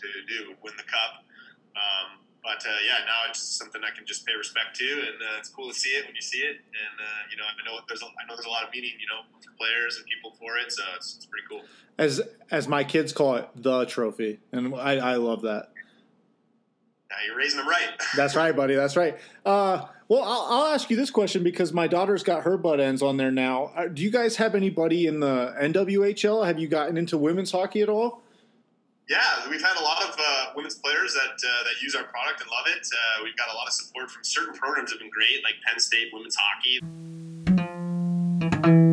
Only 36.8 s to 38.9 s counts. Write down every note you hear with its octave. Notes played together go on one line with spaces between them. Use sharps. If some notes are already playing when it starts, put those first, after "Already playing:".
Already playing: E3
F#3
F3
E3
D#3
E3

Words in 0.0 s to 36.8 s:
to do, win the cup. Um, but uh, yeah, now it's just something I can just pay respect to, and uh, it's cool to see it when you see it. And uh, you know, I know there's a, I know there's a lot of meaning, you know, for players and people for it, so it's, it's pretty cool. As as my kids call it, the trophy, and I, I love that. Now you're raising them right. That's right, buddy. That's right. Uh, well, I'll, I'll ask you this question because my daughter's got her butt ends on there now. Uh, do you guys have anybody in the NWHL? Have you gotten into women's hockey at all? Yeah, we've had a lot of uh, women's players that uh, that use our product and love it. Uh, we've got a lot of support from certain programs have been great, like Penn State women's hockey.